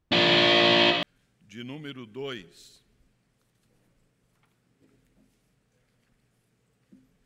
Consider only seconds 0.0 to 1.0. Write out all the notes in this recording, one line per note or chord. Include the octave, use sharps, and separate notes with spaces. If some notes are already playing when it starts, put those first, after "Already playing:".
D4 F4